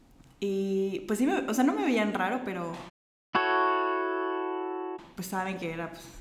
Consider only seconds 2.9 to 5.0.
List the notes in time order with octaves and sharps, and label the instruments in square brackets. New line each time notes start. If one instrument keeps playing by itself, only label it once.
[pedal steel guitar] E4 F#4 A4 C#5